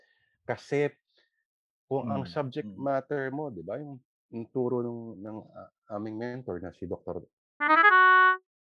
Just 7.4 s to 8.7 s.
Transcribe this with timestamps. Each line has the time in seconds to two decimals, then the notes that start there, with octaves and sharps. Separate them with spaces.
7.61 D4
7.69 D#4
7.76 E4
7.83 G#4
7.91 F#4